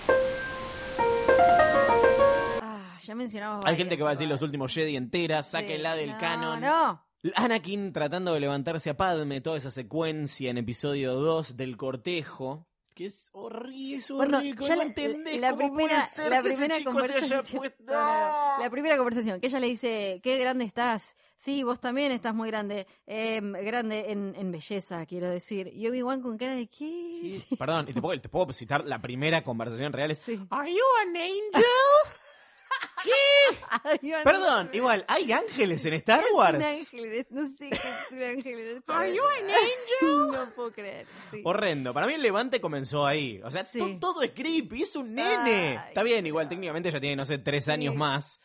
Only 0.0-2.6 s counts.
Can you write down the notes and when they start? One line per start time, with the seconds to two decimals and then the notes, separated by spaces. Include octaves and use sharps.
0.09 C5
0.99 A#4
1.28 C5
1.39 F5
1.49 F5
1.59 D#5
1.74 C#5
1.89 A#4
2.03 C5
2.19 C#5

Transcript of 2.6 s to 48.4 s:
Ah, ya mencionamos Hay gente que va a decir los últimos Jedi enteras, Sí. sáquenla del No, canon. No, Anakin tratando de levantarse a Padme, toda esa secuencia en episodio 2 del cortejo. Que es horrible, es Bueno, horrible. ya no la, entendés la cómo primera, puede ser la que ese primera chico se haya conversación. No, no, no. La primera conversación, que ella le dice, qué grande estás. Sí, vos también estás muy grande. Eh, grande en, en belleza, quiero decir. Y Obi-Wan con cara de qué. Sí, Perdón, y te puedo, te puedo citar la primera conversación real. Es, Sí. ¿Are you an angel? Iván, Perdón, no, igual, ¿hay ángeles en Star es Wars? un ángel, no sé qué es un ángel. Are you an angel? No puedo creer. sí. Horrendo. Para mí el levante comenzó ahí. O sea, Sí. to- todo es creepy, es un nene. Ay, Está bien, igual técnicamente ya tiene, no sé, tres Sí, años más.